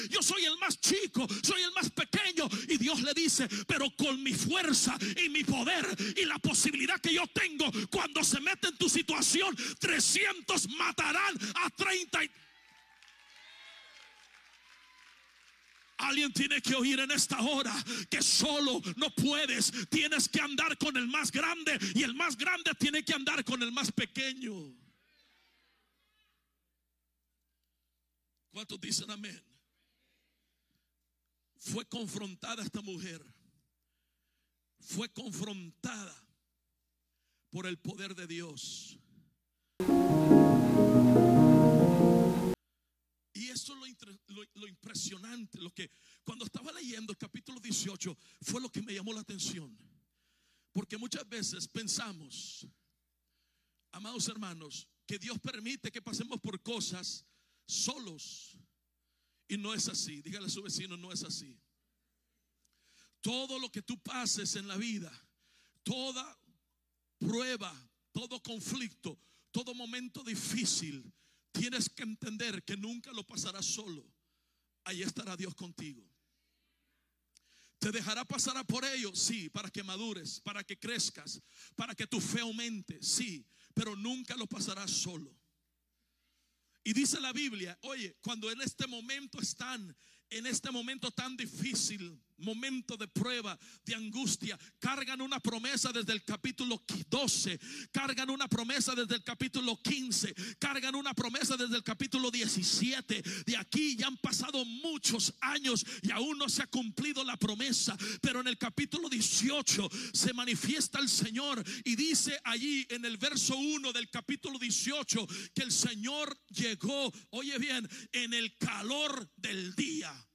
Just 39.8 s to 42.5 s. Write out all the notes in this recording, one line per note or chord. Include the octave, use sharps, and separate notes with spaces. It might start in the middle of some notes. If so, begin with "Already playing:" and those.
Already playing: F#3
C#4 F4
D#3
G#3 C#4 F4
B2
D#4
G#3
B2
G#3 B3 F4
D#3
A#3 D#4
F3
A#3 F4
F#3